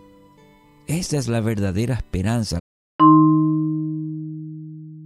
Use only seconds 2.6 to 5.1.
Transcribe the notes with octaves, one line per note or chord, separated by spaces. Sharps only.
D#3 D#4 C6